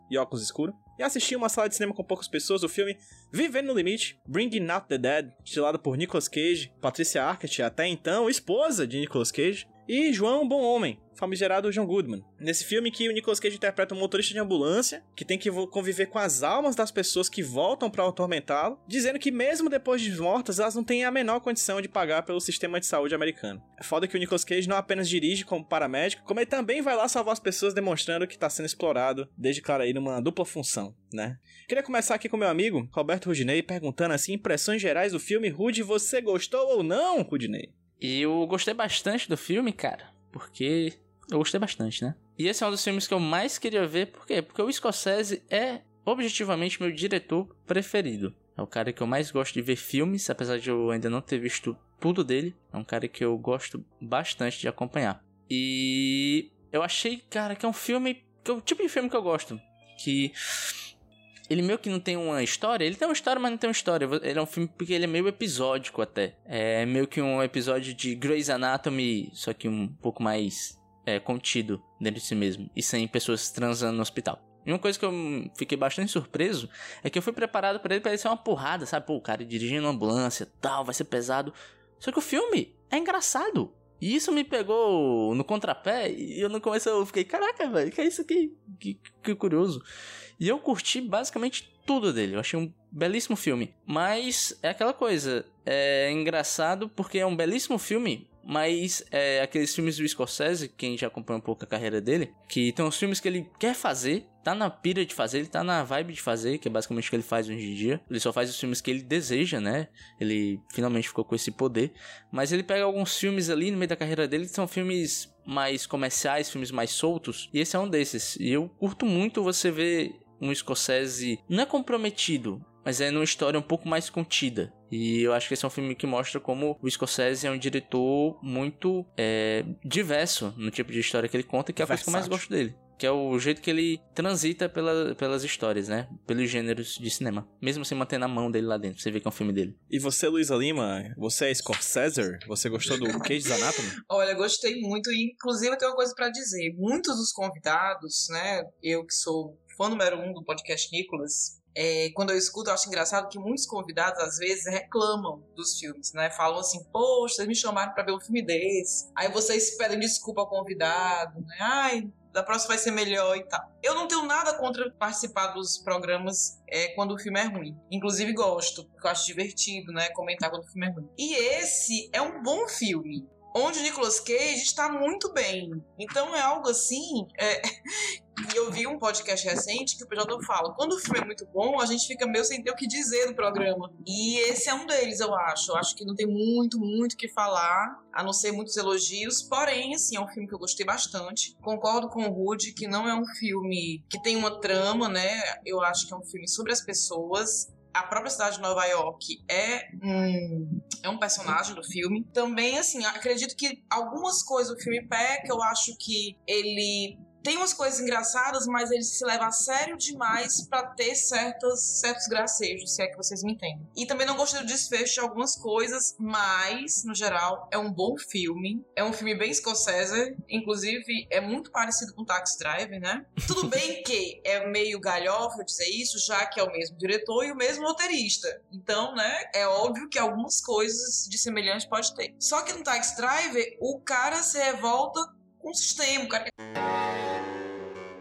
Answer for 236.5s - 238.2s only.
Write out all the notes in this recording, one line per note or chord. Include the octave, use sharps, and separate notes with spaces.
A2
F#2
G2
F#2
F#2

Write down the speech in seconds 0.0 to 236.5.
e óculos escuros, e assisti uma sala de cinema com poucas pessoas o filme Vivendo no Limite, Bringing Out the Dead, estilado por Nicolas Cage, Patricia Arquette, até então esposa de Nicolas Cage, e João Bom Homem, famigerado John Goodman. Nesse filme que o Nicolas Cage interpreta um motorista de ambulância que tem que conviver com as almas das pessoas que voltam para atormentá-lo, dizendo que mesmo depois de mortas, elas não têm a menor condição de pagar pelo sistema de saúde americano. É foda que o Nicolas Cage não apenas dirige como paramédico, como ele também vai lá salvar as pessoas demonstrando que está sendo explorado, desde claro aí numa dupla função, né? Queria começar aqui com meu amigo, Roberto Rudinei, perguntando assim, impressões gerais do filme. Rude, você gostou ou não, Rudinei? E eu gostei bastante do filme, cara, porque eu gostei bastante, né? E esse é um dos filmes que eu mais queria ver, por quê? Porque o Scorsese é objetivamente meu diretor preferido. É o cara que eu mais gosto de ver filmes, apesar de eu ainda não ter visto tudo dele. É um cara que eu gosto bastante de acompanhar. E eu achei, cara, que é um filme, que é o tipo de filme que eu gosto, que ele meio que não tem uma história. Ele tem uma história, mas não tem uma história. Ele é um filme porque ele é meio episódico até. É meio que um episódio de Grey's Anatomy, só que um pouco mais é, contido dentro de si mesmo. E sem pessoas transando no hospital. E uma coisa que eu fiquei bastante surpreso é que eu fui preparado para ele pra ele ser uma porrada, sabe? Pô, o cara dirigindo uma ambulância tal, vai ser pesado. Só que o filme é engraçado. E isso me pegou no contrapé e eu no começo eu fiquei, caraca, velho, que é isso aqui? Que, que curioso. E eu curti basicamente tudo dele. Eu achei um belíssimo filme. Mas é aquela coisa. É engraçado porque é um belíssimo filme. Mas é aqueles filmes do Scorsese, quem já acompanha um pouco a carreira dele, que tem uns filmes que ele quer fazer, tá na pira de fazer, ele tá na vibe de fazer, que é basicamente o que ele faz hoje em dia. Ele só faz os filmes que ele deseja, né? Ele finalmente ficou com esse poder. Mas ele pega alguns filmes ali no meio da carreira dele que são filmes mais comerciais, filmes mais soltos. E esse é um desses. E eu curto muito você ver um Scorsese não é comprometido, mas é numa história um pouco mais contida. E eu acho que esse é um filme que mostra como o Scorsese é um diretor muito é, diverso no tipo de história que ele conta, que é a coisa que eu mais Versátil. gosto dele. Que é o jeito que ele transita pela, pelas histórias, né? Pelos gêneros de cinema. Mesmo sem manter na mão dele lá dentro. Você vê que é um filme dele. E você, Luísa Lima, você é Scorsese? Você gostou do Cage's Anatomy? Olha, gostei muito e inclusive eu tenho uma coisa pra dizer. Muitos dos convidados, né, eu que sou fã número um do podcast Nicolas, é, quando eu escuto, eu acho engraçado que muitos convidados às vezes reclamam dos filmes, né? Falam assim, poxa, vocês me chamaram pra ver um filme desse. Aí vocês pedem desculpa ao convidado, né? Ai, da próxima vai ser melhor e tal. Eu não tenho nada contra participar dos programas é, quando o filme é ruim. Inclusive gosto, porque eu acho divertido, né? Comentar quando o filme é ruim. E esse é um bom filme. Onde Nicolas Cage está muito bem. Então é algo assim. É... E eu vi um podcast recente que o PJ fala: quando o filme é muito bom, a gente fica meio sem ter o que dizer do programa. E esse é um deles, eu acho. Eu acho que não tem muito, muito o que falar, a não ser muitos elogios. Porém, assim, é um filme que eu gostei bastante. Concordo com o Rude que não é um filme que tem uma trama, né? Eu acho que é um filme sobre as pessoas a própria cidade de Nova York é um, é um personagem do filme. Também, assim, acredito que algumas coisas do filme peca, eu acho que ele tem umas coisas engraçadas, mas ele se leva a sério demais para ter certas, certos gracejos, se é que vocês me entendem. E também não gostei do desfecho de algumas coisas, mas, no geral, é um bom filme. É um filme bem Scorsese, inclusive é muito parecido com Taxi Driver, né? Tudo bem que é meio galhofa dizer isso, já que é o mesmo diretor e o mesmo roteirista. Então, né, é óbvio que algumas coisas de semelhante pode ter. Só que no Taxi Driver, o cara se revolta com o sistema, o cara quer